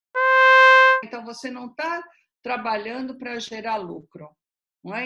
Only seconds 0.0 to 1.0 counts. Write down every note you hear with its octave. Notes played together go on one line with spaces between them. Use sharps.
C5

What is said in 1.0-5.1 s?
Então, você não está trabalhando para gerar lucro. Não é?